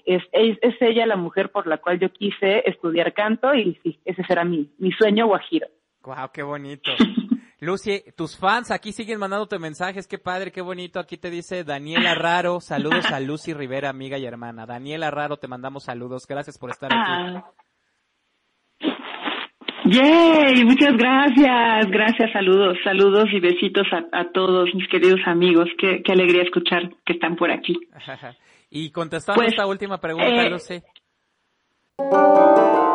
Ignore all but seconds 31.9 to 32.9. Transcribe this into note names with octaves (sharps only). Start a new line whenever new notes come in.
C#4
G3 D4
D#4 E4
A3 B5
A#4 C5 F5 F#5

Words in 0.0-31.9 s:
Es, es, es ella la mujer por la cual yo quise estudiar canto y sí, ese será mi, mi sueño guajiro. Wow, qué bonito. Lucy, tus fans aquí siguen mandándote mensajes, qué padre, qué bonito. Aquí te dice Daniela Raro, saludos a Lucy Rivera, amiga y hermana. Daniela Raro, te mandamos saludos, gracias por estar aquí. Ah. Yay, muchas gracias, gracias, saludos, saludos y besitos a, a todos mis queridos amigos. Qué, qué alegría escuchar que están por aquí. y contestando Pues, esta última pregunta, eh, Lucy.